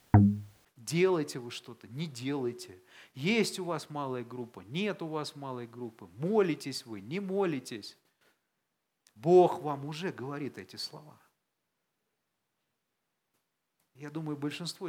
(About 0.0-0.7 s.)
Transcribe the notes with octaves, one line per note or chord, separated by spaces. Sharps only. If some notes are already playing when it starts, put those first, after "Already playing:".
G#2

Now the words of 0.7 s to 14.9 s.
делаете вы что-то, не делаете. Есть у вас малая группа, нет у вас малой группы. Молитесь вы, не молитесь. Бог вам уже говорит эти слова. Я думаю, большинство